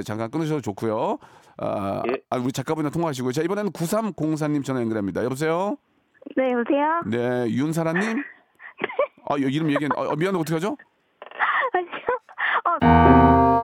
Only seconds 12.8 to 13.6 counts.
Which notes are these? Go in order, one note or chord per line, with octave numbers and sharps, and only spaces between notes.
E2 A#3
C3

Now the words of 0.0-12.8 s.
잠깐 끊으셔도 좋고요. 아, 예. 아, 우리 작가분이랑 통화하시고요. 자, 이번에는 9304님 전화 연결합니다. 여보세요? 네, 여보세요? 네, 윤사라님? 아, 여- 이름 얘기, 아, 미안해, 어떡하죠? 아,